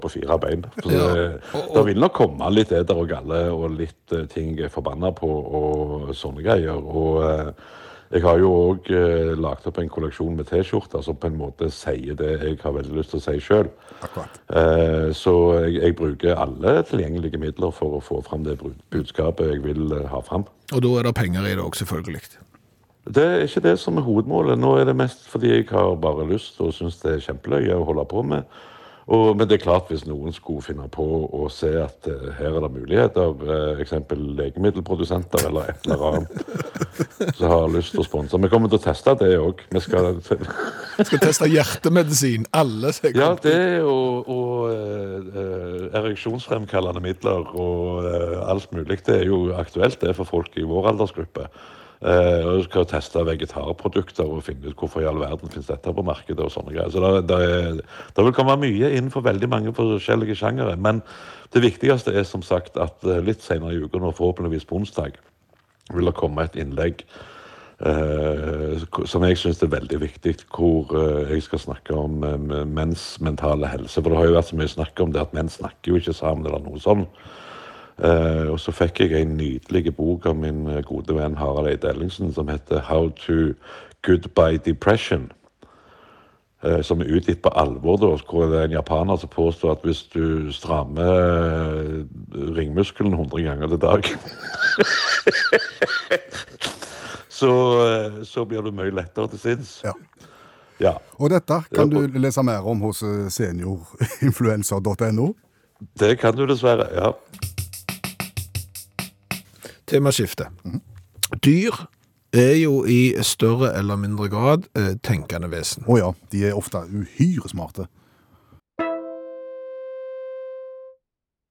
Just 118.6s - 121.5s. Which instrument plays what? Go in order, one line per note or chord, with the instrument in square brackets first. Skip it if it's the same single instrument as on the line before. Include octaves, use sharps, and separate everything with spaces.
[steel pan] E4 E5 [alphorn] C5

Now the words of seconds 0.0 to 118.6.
på fire bein. Så Ja, det, og- og- det vil nok komme litt eder og galle og litt eh, ting jeg er forbanna på og sånne greier. Og eh, jeg har jo òg eh, lagt opp en kolleksjon med T-skjorter som på en måte sier det jeg har veldig lyst til å si sjøl. Eh, så jeg, jeg bruker alle tilgjengelige midler for å få fram det budskapet jeg vil eh, ha fram. Og da er det penger i det òg, selvfølgelig. Det er ikke det som er hovedmålet. Nå er det mest fordi jeg har bare lyst og syns det er kjempeløye å holde på med. Og, men det er klart hvis noen skulle finne på å se at uh, her er det muligheter, uh, eksempel legemiddelprodusenter eller et eller annet, som har lyst til å sponse. Vi kommer til å teste det òg. Vi skal Skal teste hjertemedisin, alle som er Ja, det og, og uh, ereksjonsfremkallende midler og eh, alt mulig. Det er jo aktuelt det for folk i vår aldersgruppe. Eh, og du skal teste vegetarprodukter og finne ut hvorfor i all verden finnes dette på markedet. og sånne greier. Så det, det, det vil komme mye innenfor veldig mange forskjellige sjangere. Men det viktigste er som sagt at eh, litt senere i uka, forhåpentligvis på onsdag, vil det komme et innlegg Uh, som jeg syns er veldig viktig, hvor uh, jeg skal snakke om uh, menns mentale helse. For det har jo vært så mye snakk om det at menn snakker jo ikke sammen, eller noe sånt. Eh, og så fikk jeg en nydelig bok av min eh, gode venn Harald Eide Ellingsen som heter How to Goodbye Depression. eh, Som er utgitt på alvor, da, hvor det er en japaner som påstår at hvis du strammer ringmuskelen 100 ganger til dag så, så blir du mye lettere til sinns. Ja. Ja. Og dette kan du lese mer om hos seniorinfluenser.no. Det kan du dessverre. ja. Temaskifte. Dyr er jo i større eller mindre grad eh, tenkende vesen. Å ja, de er ofte uhyre smarte,